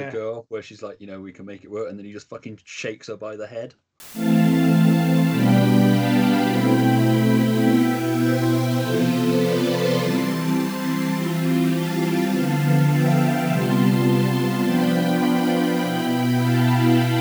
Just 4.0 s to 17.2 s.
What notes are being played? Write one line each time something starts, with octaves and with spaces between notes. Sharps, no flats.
E3 A3 C4 F5 A5
B2 G3 B3 D4 G5 B5
F5 A5
B2 A3 C4 E4 G5 B5
B2 B3 E4 E5 G5
C5 E5
C3 F3 B3 F4 A4 C5
B4 D5
A5 C6
E3 G3 C4 A5 C6
E3 G3 C4 F4
F5 A5
D3 F3 B3
E5 G5
F5 A5
C3 G3 B3 F4 A5 C6
F3 B3 D4 F4 G5 B5
B2 B3 E4
F5 A5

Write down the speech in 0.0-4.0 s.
the girl, where she's like, you know, we can make it work, and then he just fucking shakes her by the head.